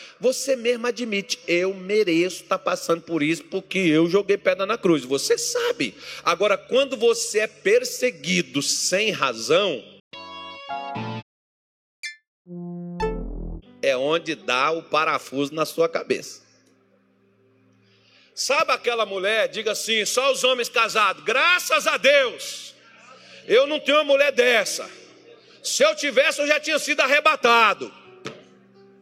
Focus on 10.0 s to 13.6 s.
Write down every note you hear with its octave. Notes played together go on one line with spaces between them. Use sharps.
F#2 E4 C#5
G3 B3 C#4 F5 G#5
A#2 F3 A3 D4 A5 B5
A6 C7 D7
F3
E1 A4 A5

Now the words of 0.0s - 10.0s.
você mesmo admite, eu mereço estar tá passando por isso porque eu joguei pedra na cruz. Você sabe. Agora, quando você é perseguido sem razão,